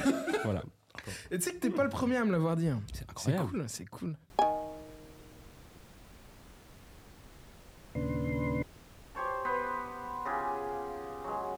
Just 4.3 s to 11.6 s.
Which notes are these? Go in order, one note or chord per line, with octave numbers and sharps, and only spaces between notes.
D#3 G#5
D#2 A#2 C#3 D4 B4 C6
G4 C5 C#5 A5
B3 B4 C5
C#3 F4 G4 G#4
F#3 G#3